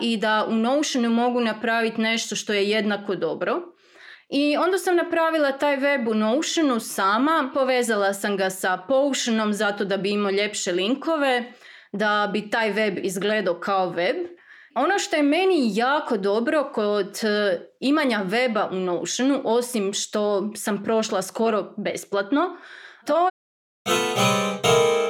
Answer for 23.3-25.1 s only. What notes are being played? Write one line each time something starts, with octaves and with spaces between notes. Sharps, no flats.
A3 B3 F4 B4 E5
G3 G#3 C4 C#4 B4 D5
G#3 A#3 C4 E4 A4 A#4